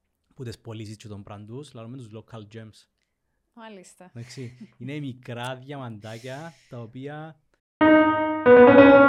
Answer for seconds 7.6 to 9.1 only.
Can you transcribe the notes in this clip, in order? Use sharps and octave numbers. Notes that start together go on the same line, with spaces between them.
D#4
B3
B3
C#4
C#4